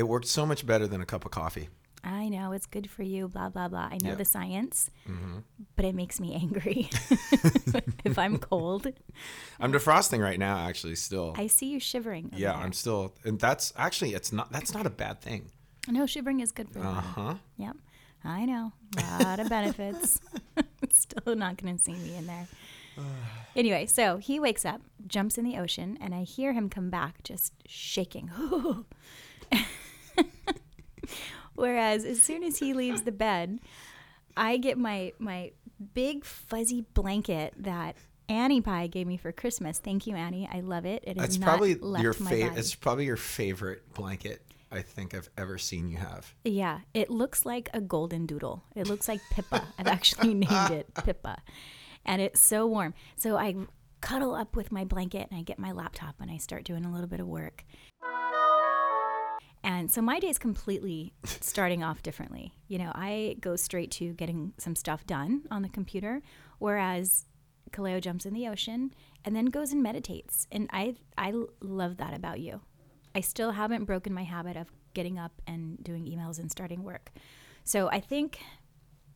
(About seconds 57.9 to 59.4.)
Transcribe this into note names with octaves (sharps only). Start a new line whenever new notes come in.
B3 E4 B4
D#5
C#5
A4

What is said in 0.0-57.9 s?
It worked so much better than a cup of coffee. I know it's good for you, blah blah blah. I know Yeah. the science, but it makes me angry if I'm cold. I'm defrosting right now, actually. Still, I see you shivering. yeah, there. I'm still, and that's actually it's not that's not a bad thing. No, shivering is good for you. Uh huh. Yep. I know. A lot of benefits. Still not going to see me in there. Anyway, so he wakes up, jumps in the ocean, and I hear him come back just shaking. Whereas as soon as he leaves the bed, I get my my big fuzzy blanket that Annie Pie gave me for Christmas. Thank you, Annie. I love it. It It's not probably your my favorite. It's probably your favorite blanket I think I've ever seen you have. Yeah, it looks like a golden doodle. It looks like Pippa. I've actually named it Pippa. And it's so warm. So I cuddle up with my blanket and I get my laptop and I start doing a little bit of work.